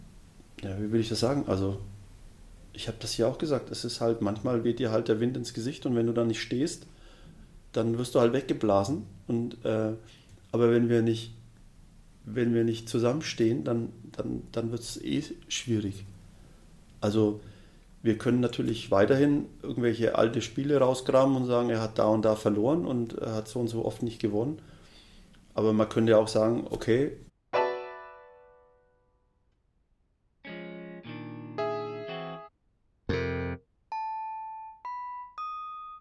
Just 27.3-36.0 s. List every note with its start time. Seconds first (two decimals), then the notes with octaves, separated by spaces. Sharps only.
27.53 F#4 B4 D5 E5 A5 B5
30.45 F3 G#3 C#4
31.05 A#2 D#3 D4
31.58 G#4 E5
32.08 E3 C4 F#4
33.09 F2 C3 A#4
33.92 A5
34.85 B5
35.38 D#6